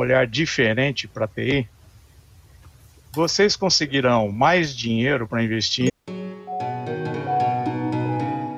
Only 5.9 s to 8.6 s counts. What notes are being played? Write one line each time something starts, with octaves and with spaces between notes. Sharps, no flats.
F#3 G#4
C#5 F#5
B2
D#3 F#4
B2
C#3
B4 F#5
B2
B2 D#4
B2
B4 G#5
C#3